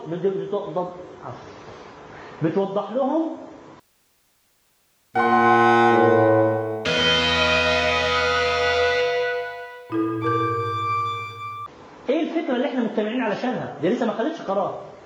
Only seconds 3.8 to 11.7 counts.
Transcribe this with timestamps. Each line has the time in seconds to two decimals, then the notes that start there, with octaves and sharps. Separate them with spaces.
5.15 A#2 F#5 C6
5.90 A2
6.86 E2 B4 D#5 F5 G#5
9.90 A#2 E4 A4
10.22 G#2 A#4 D6 G6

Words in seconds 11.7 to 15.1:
إيه الفكرة اللي إحنا مجتمعين علشانها؟ دي لسه ما خدتش قرار.